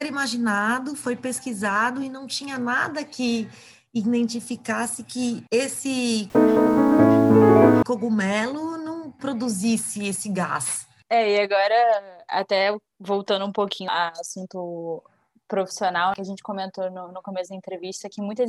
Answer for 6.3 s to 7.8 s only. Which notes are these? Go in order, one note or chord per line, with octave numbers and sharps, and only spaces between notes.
A3 B3 D#4
B3 D#4
A3
C#4
D#4
A2 C#4 E4
A2 A4
G#4
F#4
E4
A3 B3 D#4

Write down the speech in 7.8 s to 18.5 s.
cogumelo não produzisse esse gás. É, e agora, até voltando um pouquinho ao assunto profissional que a gente comentou no, no, começo da entrevista que muitas